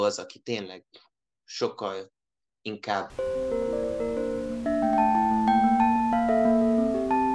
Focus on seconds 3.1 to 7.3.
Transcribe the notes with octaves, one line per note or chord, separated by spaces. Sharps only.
G4 C5
C4 C5
A#3 A#4
C5
E4 D5
E4 D5
A#3 A#4
D4 C5
A#3
A#3
D4 E5
A3 G5
G5
A3 A5
E4 A5
A3
A#3 G5
A#3
A#3 A5
A#3
A#3 F5
A4 E5
A#3
A4
C4
G4
C4 A5